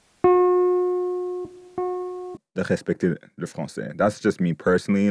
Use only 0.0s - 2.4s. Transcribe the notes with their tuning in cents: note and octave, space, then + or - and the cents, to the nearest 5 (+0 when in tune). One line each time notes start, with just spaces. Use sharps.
F#4 -45
F#4 -35